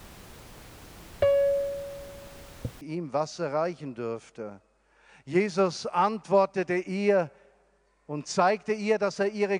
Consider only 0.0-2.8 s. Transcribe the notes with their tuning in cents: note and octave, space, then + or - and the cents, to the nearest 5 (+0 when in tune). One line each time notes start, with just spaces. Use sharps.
C#5 +20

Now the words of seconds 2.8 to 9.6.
ihm Wasser reichen dürfte. Jesus antwortete ihr und zeigte ihr, dass er ihre